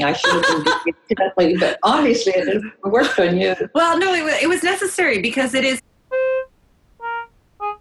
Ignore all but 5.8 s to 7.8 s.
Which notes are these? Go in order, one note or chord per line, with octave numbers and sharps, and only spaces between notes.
C5
A#4
G#4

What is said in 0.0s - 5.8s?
I should have been gently, but obviously it didn't work on you. Well, no, it it was necessary because it is.